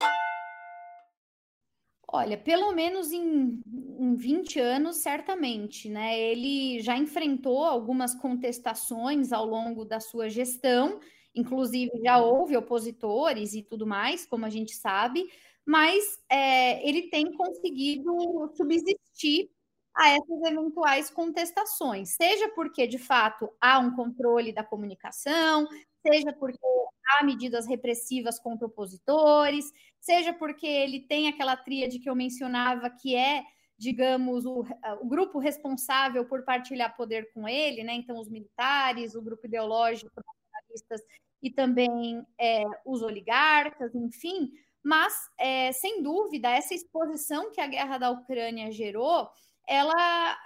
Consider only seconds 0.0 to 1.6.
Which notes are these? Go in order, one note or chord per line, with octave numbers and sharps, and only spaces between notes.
F5 A5 E6 F#6